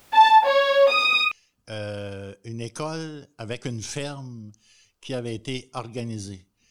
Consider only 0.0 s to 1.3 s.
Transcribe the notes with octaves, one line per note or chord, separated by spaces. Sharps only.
A5
C#5
D#6